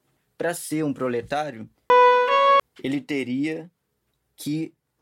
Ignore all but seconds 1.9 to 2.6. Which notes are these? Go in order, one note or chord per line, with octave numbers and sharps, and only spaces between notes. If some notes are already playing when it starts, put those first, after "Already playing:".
Already playing: B4
C#5